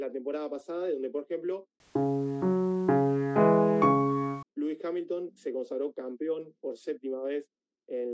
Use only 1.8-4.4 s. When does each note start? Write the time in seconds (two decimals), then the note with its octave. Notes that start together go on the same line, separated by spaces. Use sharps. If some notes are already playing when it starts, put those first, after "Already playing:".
1.95 C#3
2.42 F#3
2.88 C#3
3.36 E3 G#3
3.82 C#3 C#6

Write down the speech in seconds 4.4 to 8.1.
Lewis Hamilton se consagró campeón por séptima vez en